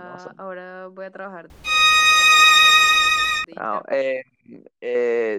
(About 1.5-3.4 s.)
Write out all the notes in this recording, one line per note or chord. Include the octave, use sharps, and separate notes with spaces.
D#6 A#6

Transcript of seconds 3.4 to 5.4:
de eh, eh,